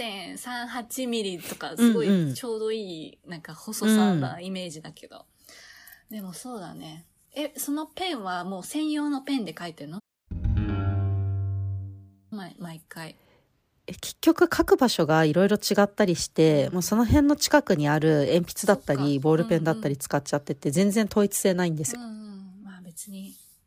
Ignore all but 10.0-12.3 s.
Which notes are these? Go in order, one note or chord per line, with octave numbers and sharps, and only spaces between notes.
F2
A2
G#2
G2